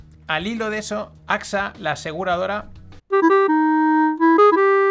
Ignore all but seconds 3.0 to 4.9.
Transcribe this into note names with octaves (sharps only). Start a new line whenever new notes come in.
G4
E4
G4
D#4
E4
G#4
E4
G4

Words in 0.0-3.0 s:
al hilo de eso, AXA, la aseguradora,